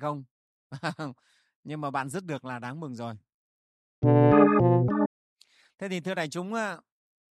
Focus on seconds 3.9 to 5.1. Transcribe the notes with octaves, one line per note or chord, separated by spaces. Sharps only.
B2 D3
G#3 D4 G#4
B2 F3
G#3 D4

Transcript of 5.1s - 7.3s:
Thế thì thưa đại chúng,